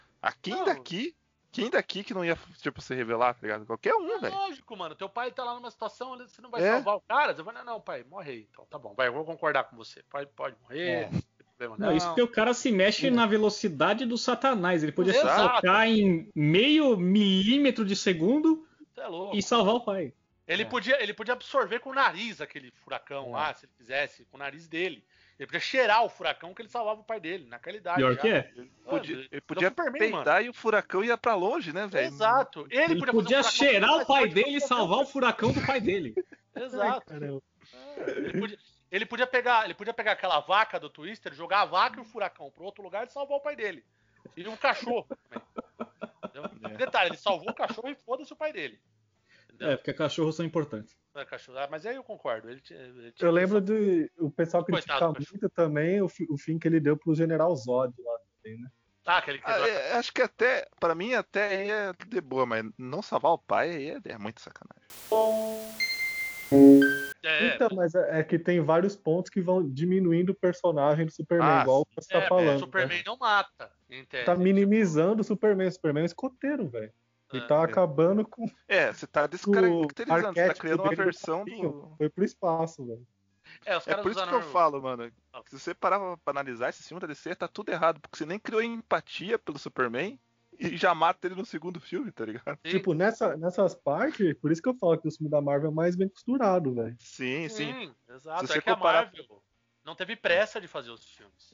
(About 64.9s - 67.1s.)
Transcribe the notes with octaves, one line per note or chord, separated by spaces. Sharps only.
A3
C7
C#3
G6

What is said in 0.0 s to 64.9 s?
A quem Não. daqui. Quem daqui que não ia, tipo, se revelar, tá ligado? Qualquer um, É velho. lógico, mano. Teu pai tá lá numa situação, você não vai É. salvar o cara. Você vai, não, não, pai, morre aí. Então, tá bom, vai, eu vou concordar com você. Pode, pode morrer, É. não tem problema, Não, isso porque o cara se mexe na velocidade do satanás. Ele podia Exato. saltar em meio milímetro de segundo é louco. e salvar o pai. Ele, É. podia, ele podia absorver com o nariz aquele furacão lá, se ele quisesse, com o nariz dele. Ele podia cheirar o furacão que ele salvava o pai dele, naquela idade. Pior já. que é. Ele podia, ele ele podia Superman, peidar e o furacão ia pra longe, né, velho? Exato. Ele, Ele podia, podia fazer um cheirar o pai dele e salvar o furacão do pai dele. Exato. Caramba. É, ele, podia, ele podia pegar, ele podia pegar aquela vaca do Twister, jogar a vaca e o furacão pro outro lugar e salvar o pai dele. E um cachorro também. É. Detalhe, ele salvou o cachorro e foda-se o pai dele. Entendeu? É, porque cachorros são importantes. É, cachorro. Ah, mas aí eu concordo. Ele ele tinha- Eu lembro de o pessoal critica Coitado do cachorro. muito também o, o fim que ele deu pro General Zod lá também, né? Ah, aquele que Ah, é, acho que até, pra mim, até aí é de boa, mas não salvar o pai aí é, é muito sacanagem.